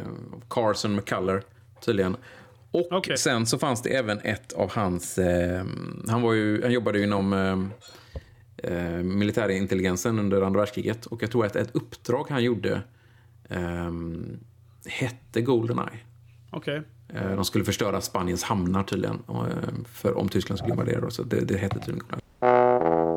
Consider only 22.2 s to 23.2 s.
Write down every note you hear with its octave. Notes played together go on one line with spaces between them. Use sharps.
B2
E2